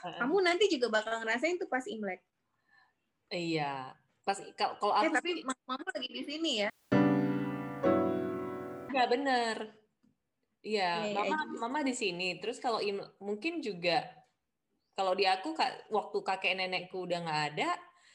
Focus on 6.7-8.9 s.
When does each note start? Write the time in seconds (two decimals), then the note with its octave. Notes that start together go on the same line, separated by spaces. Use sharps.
6.92 C#3 G3 B3 D4
7.83 G2 F#3 B3 E4 C#5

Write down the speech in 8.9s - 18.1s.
Nggak bener. Iya yeah, mama yeah, mama di sini. Terus kalau mungkin juga kalau di aku waktu kakek nenekku udah nggak ada